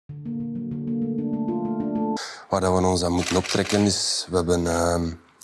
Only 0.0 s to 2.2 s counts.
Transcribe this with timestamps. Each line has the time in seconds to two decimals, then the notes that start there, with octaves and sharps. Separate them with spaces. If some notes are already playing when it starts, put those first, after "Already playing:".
0.09 D3
0.26 A#3
0.40 D3
0.55 F#3
0.71 D3
0.87 A#3
1.02 A3
1.18 D4
1.33 A3
1.48 F4
1.65 A3
1.80 D4
1.95 A3